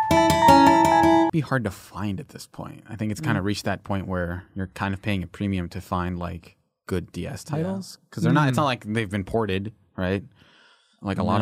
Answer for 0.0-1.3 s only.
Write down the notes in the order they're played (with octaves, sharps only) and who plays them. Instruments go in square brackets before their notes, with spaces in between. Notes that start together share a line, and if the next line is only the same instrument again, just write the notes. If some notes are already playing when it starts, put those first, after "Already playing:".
Already playing: [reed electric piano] A5
[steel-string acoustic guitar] E4
[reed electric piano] A5
[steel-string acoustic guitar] E4
[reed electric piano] A#5
[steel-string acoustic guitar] C#4
[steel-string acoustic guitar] E4 [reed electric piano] A5
[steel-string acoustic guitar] E4
[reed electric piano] G#5
[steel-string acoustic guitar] E4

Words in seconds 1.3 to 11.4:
be hard to find at this point. I think it's kind of reached that point where you're kind of paying a premium to find like good DS titles because they're not. It's not like they've been ported, right? Like a lot